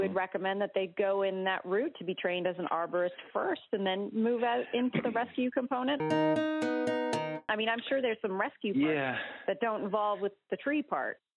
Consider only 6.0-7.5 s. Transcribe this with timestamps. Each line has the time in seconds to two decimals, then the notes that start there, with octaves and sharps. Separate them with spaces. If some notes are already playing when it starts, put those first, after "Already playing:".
Already playing: D#3
6.10 D#4
6.36 D#4
6.62 B3
6.87 D#4
7.13 D#3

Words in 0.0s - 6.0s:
would recommend that they go in that route to be trained as an arborist first and then move out into the rescue component?